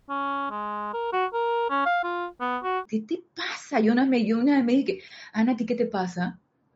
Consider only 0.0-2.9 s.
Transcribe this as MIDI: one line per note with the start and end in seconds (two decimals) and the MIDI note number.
0.09 0.49 61
0.51 0.92 56
0.94 1.09 70
1.13 1.26 66
1.33 1.66 70
1.70 1.84 61
1.86 1.99 77
2.04 2.26 65
2.40 2.58 59
2.63 2.79 66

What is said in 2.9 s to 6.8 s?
¿qué te pasa? Yo una vez, yo una vez me dije, Ana, ¿a ti qué te pasa?